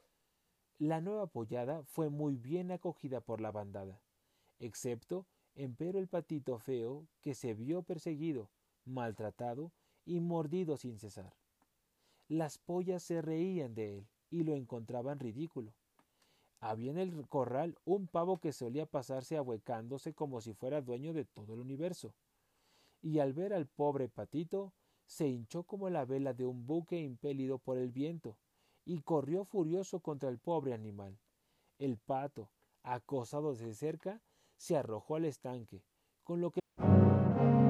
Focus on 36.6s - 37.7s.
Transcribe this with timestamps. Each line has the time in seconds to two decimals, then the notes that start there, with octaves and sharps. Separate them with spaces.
36.80 G2 C3 D#3 F#3 G#3
37.34 C#3 G#3 A#3 C4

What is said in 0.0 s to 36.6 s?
La nueva pollada fue muy bien acogida por la bandada, excepto empero el patito feo que se vio perseguido, maltratado y mordido sin cesar. Las pollas se reían de él y lo encontraban ridículo. Había en el corral un pavo que solía pasarse ahuecándose como si fuera dueño de todo el universo. Y al ver al pobre patito, se hinchó como la vela de un buque impelido por el viento, y corrió furioso contra el pobre animal. El pato, acosado de cerca, se arrojó al estanque, con lo que